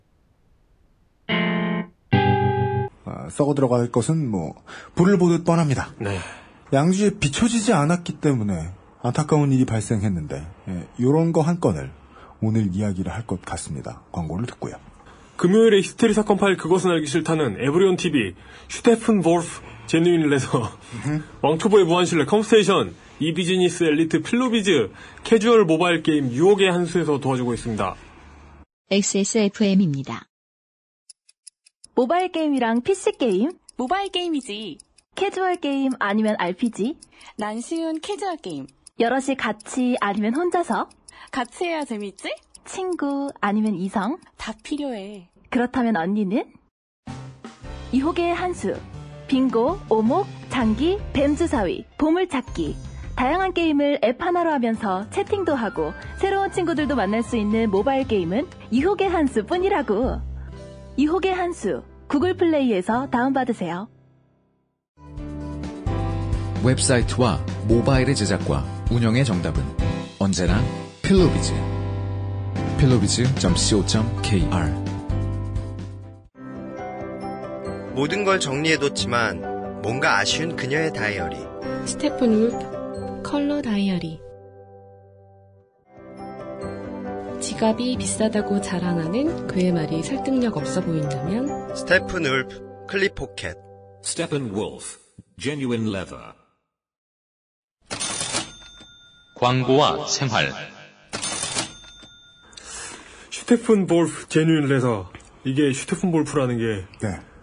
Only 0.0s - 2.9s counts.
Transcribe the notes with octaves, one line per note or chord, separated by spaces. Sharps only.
F3 G#3 A3
G2 B2 G4 G#4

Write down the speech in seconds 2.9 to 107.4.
어, 썩어 들어갈 것은 뭐 불을 보듯 뻔합니다. 네. 양주에 비춰지지 않았기 때문에 안타까운 일이 발생했는데 예, 이런 거한 건을 오늘 이야기를 할 것 같습니다. 광고를 듣고요. 금요일에 히스테리 사건 파일 그것은 알기 싫다는 에브리온 TV, Steppenwolf, genuine leather, 왕초보의 무한신뢰 컴스테이션, e-business 엘리트 필로비즈, 캐주얼 모바일 게임 유혹의 한수에서 도와주고 있습니다. XSFM입니다. 모바일 게임이랑 PC 게임, 모바일 게임이지. 캐주얼 게임 아니면 RPG, 난 쉬운 캐주얼 게임. 여럿이 같이 아니면 혼자서, 같이 해야 재밌지? 친구 아니면 이성, 다 필요해. 그렇다면 언니는? 유혹의 한수, 빙고, 오목, 장기, 뱀주사위, 보물찾기. 다양한 게임을 앱 하나로 하면서 채팅도 하고 새로운 친구들도 만날 수 있는 모바일 게임은 유혹의 한수 뿐이라고. 유혹의 한수, 구글 플레이에서 다운받으세요. 웹사이트와 모바일의 제작과 운영의 정답은 언제나 필로비즈. 필로비즈.co.kr 모든 걸 정리해뒀지만 뭔가 아쉬운 그녀의 다이어리. Steppenwolf 컬러 다이어리 지갑이 비싸다고 자랑하는 그의 말이 설득력 없어 보인다면 Steppenwolf 클립 포켓. Steppenwolf, genuine leather. 광고와 생활. Steppenwolf genuine leather. 이게 Steppenwolf라는 게, 네.